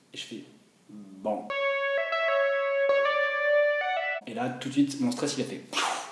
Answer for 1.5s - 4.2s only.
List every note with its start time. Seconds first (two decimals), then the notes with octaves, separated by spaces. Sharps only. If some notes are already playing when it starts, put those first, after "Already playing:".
Already playing: C#5
1.98 E5
2.12 E5
2.28 C#5
2.89 C#5
3.05 D5
3.81 F#5
3.97 E5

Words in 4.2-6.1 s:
Et là, tout de suite, mon stress, il a fait.